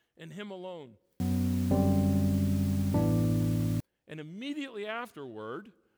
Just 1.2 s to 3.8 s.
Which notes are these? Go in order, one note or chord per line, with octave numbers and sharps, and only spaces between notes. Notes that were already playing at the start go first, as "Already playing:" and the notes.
Already playing: F#2 F#3 B3
G1 F#2 D3 G3 C4
A1 A2 E3 B3 D4